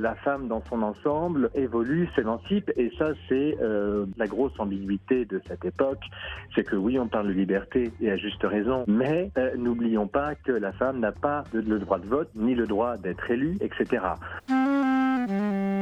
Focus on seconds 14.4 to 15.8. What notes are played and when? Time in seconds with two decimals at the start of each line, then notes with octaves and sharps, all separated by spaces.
14.48 C4
14.66 C#4
14.83 C4
15.17 B3
15.27 G3
15.39 G#3
15.51 G3